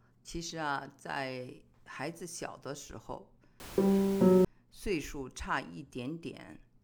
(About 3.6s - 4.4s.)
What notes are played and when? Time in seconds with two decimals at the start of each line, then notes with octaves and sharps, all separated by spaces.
3.78 G3
4.21 F#3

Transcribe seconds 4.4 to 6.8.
岁数差一点点，